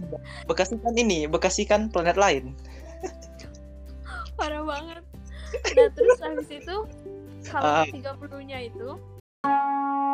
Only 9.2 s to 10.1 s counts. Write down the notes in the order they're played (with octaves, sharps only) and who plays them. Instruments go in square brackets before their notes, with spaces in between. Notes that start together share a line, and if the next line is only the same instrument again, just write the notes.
[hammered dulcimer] C#4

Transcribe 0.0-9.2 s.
Bekasi kan ini Bekasi kan planet lain. Parah banget. Nah terus habis itu Ah. kalau tiga puluhnya itu